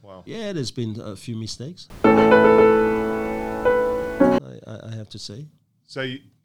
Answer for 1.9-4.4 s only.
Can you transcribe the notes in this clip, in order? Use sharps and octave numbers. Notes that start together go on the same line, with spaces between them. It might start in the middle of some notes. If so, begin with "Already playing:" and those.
A2 E3 A3 C#4 A4
A4
B4
A4
A4
B4
B2 F#3 C#4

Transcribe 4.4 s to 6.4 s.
I, I, I have to say. So you,